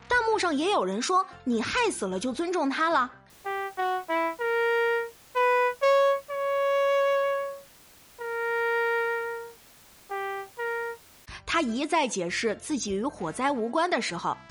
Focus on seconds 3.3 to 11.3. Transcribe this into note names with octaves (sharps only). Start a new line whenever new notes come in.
G4
F#4
E4
A#4
B4
C#5
C#5
A#4
G4
A#4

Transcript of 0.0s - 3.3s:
弹幕上也有人说你害死了就尊重他了。